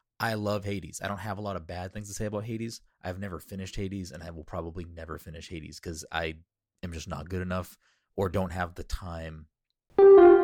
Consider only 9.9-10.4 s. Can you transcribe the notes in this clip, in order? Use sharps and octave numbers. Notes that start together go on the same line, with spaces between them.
G4
F4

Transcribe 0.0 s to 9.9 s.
I love Hades. I don't have a lot of bad things to say about Hades. I've never finished Hades, and I will probably never finish Hades because I am just not good enough or don't have the time